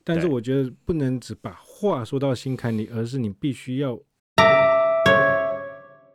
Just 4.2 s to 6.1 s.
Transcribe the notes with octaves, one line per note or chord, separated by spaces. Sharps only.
E5 A#5 D6
C#5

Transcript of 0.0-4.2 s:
但是我觉得不能只把话说到心坎里，而是你必须要